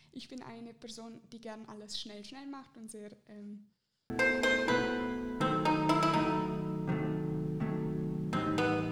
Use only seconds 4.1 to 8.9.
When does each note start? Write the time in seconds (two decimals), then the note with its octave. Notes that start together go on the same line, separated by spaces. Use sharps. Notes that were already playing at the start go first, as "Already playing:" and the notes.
Already playing: B2 A3 E4
4.19 C5
4.43 C5
4.67 B2 A3 E4 B4
5.40 D#3 F#3 A3 C4
5.65 D#4
5.89 E4
6.03 E4
6.14 D#3 F#3 A3 D#4
6.88 C3 D#3 F#3 A3
7.60 C3 D#3 F#3 A3
8.33 A2 E3 G3 C4 D#4
8.58 B3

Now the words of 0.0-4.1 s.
Ich bin eine Person, die gern alles schnell, schnell macht und sehr ähm,